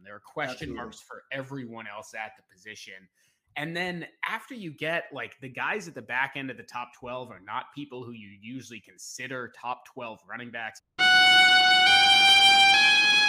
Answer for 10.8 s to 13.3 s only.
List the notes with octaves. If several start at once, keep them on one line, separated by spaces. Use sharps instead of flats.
F#5
G5
G#5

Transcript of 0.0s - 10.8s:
There are question Absolutely. marks for everyone else at the position. And then after you get like the guys at the back end of the top 12 are not people who you usually consider top 12 running backs.